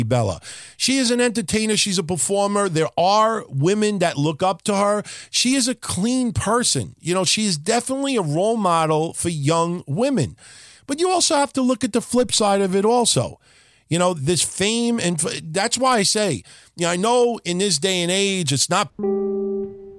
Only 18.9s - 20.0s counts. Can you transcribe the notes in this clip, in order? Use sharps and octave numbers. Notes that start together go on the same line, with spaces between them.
G#3 G4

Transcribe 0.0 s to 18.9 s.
Bella. She is an entertainer, she's a performer. There are women that look up to her. She is a clean person. You know, she is definitely a role model for young women. But you also have to look at the flip side of it also. You know, this fame, and that's why I say, you know, I know in this day and age, it's not